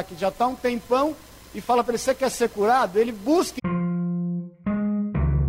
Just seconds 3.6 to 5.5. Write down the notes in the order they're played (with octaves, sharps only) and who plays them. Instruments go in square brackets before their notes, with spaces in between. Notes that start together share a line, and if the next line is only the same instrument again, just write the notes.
[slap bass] F3
G#3
C#2 D#3 E3